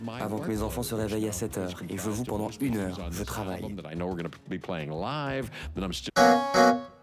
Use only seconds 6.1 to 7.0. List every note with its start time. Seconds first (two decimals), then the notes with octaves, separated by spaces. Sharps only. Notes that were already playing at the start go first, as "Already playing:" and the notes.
6.16 B2 F#3 A#3 C#4 C#5
6.54 B2 F#3 A#3 C#4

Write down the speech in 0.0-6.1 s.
avant que mes enfants se réveillent à 7 heures et je vous pendant une heure, je travaille.